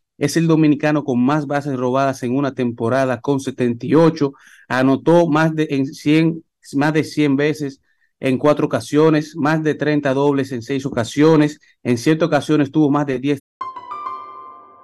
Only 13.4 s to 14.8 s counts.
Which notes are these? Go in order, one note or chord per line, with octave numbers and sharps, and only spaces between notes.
C6
B5
D6
C6